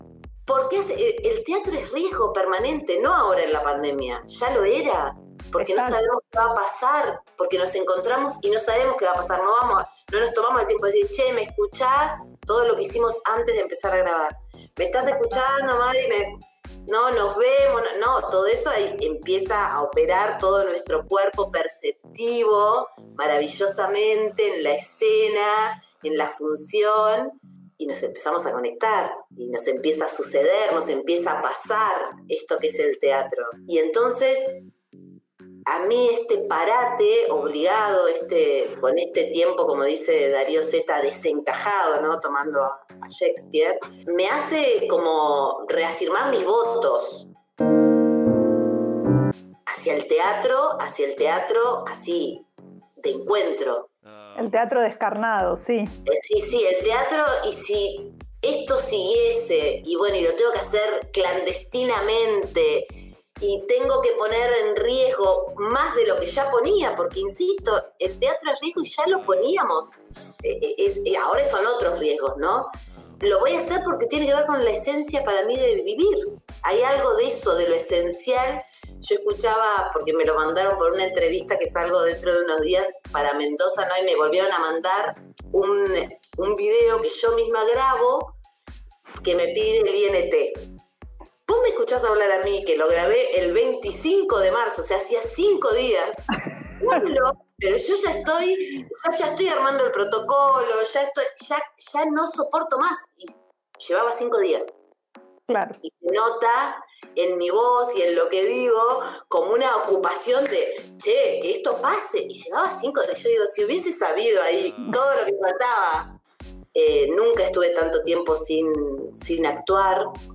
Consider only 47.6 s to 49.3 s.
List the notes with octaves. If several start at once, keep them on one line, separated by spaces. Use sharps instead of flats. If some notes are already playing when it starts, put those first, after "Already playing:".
Already playing: D#3 A#3 D#4 C5
A#2 A3 C4 D#4
C3 G3 D4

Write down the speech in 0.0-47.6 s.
porque el teatro es riesgo permanente, no ahora en la pandemia, ya lo era porque no sabemos qué va a pasar, porque nos encontramos y no sabemos qué va a pasar. No, vamos, no nos tomamos el tiempo de decir, che, ¿me escuchás? Todo lo que hicimos antes de empezar a grabar. ¿Me estás escuchando, Mari? ¿Me... No, nos vemos, no, todo eso ahí empieza a operar todo nuestro cuerpo perceptivo maravillosamente en la escena, en la función, y nos empezamos a conectar, y nos empieza a suceder, nos empieza a pasar esto que es el teatro. Y entonces a mí este parate obligado, este, con este tiempo, como dice Darío Z, desencajado, ¿no? Tomando a Shakespeare, me hace como reafirmar mis votos